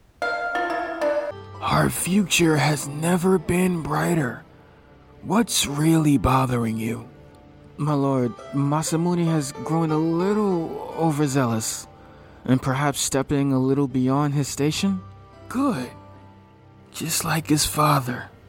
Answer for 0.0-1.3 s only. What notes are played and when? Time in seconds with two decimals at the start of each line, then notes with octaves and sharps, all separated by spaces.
0.22 F5
0.55 F4
0.70 E4
1.01 D4